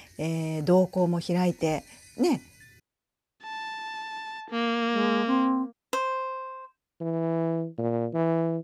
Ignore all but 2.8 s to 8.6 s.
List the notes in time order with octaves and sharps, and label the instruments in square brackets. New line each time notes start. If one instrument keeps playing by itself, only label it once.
[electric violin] A5
A#3
[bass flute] G#3
C4
[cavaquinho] C5
[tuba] E3
A#2
E3